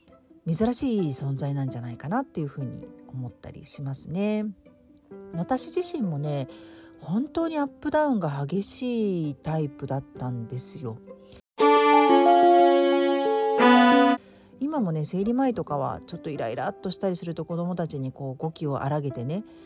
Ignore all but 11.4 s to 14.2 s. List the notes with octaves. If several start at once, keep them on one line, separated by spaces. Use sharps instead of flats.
D4 A4
A4
G#5
C#4 F4
F5
F4
F4
F4
G#5
G#5
A4
G#5
B3 B4
F5
C#4